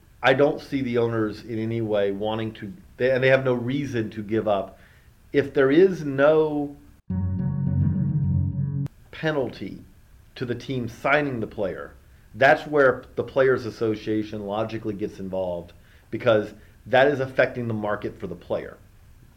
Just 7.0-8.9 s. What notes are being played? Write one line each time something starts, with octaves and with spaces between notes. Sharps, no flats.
F#2 F#3
C#3 F#3
F#2 F#3 B3
D#3 G#3
C#3 F#3
D#3
F#2 F#3
C#3